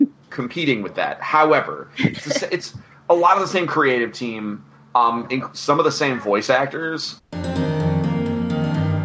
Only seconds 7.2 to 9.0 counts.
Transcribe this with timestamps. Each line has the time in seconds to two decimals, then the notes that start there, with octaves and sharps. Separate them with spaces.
7.32 F2 D4
7.44 C4
7.56 D#3 D4
7.80 F2
8.04 A#3
8.26 F2
8.50 D#3
8.64 D4
8.74 G2 D#4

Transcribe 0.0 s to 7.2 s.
competing with that. However, it's, the it's a lot of the same creative team. Um, in, some of the same voice actors.